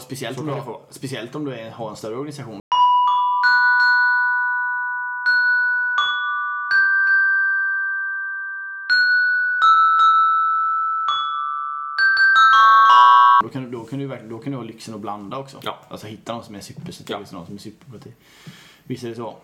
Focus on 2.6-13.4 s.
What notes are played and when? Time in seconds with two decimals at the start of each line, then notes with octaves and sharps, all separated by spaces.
2.72 B5
3.07 D6
3.43 F#6
3.80 F#6
5.26 F#6
5.98 D6
6.71 G6
7.07 G6
8.90 F#6
9.62 E6
9.99 E6
11.08 D6
11.98 G6
12.17 G6
12.36 E6
12.53 C#6
12.85 C#6
12.90 B5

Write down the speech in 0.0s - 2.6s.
Speciellt, Så om, du har, speciellt om du är, har en större organisation.